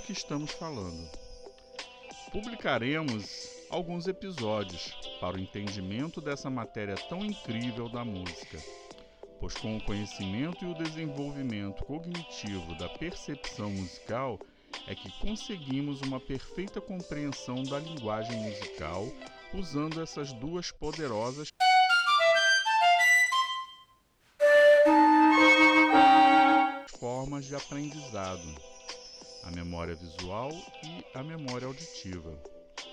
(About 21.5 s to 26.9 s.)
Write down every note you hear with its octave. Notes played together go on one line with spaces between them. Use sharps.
F#5
F6
D6
E5
G6
A5
F5
B6
C6
D5
D#4 A5
C5 C#6
C#4 G5